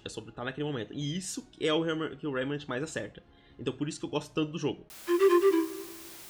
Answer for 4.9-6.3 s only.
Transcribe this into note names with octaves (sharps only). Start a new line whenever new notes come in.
F4
G4
F4
G4
E4